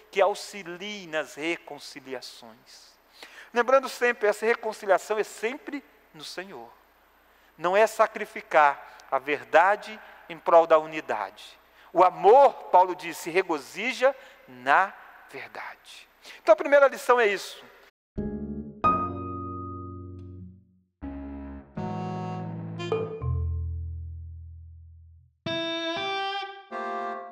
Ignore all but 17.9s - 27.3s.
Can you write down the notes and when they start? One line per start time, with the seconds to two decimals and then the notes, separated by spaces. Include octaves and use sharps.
18.18 D2 G#3
18.84 F#2 A#2 D#6
21.02 C#2 C#4
21.77 A2 E3 F#3 G#3
22.79 F4
22.92 G2 A4
23.21 E2 B2
25.47 E4
25.97 G4
26.71 A3 A#3 F4 G4 C5